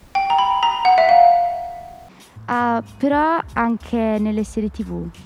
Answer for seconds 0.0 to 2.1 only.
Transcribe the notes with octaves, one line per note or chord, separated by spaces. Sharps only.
G5
A#5
B5
A#5
F#5
E5
F5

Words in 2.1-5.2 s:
Uh, però anche nelle serie tv,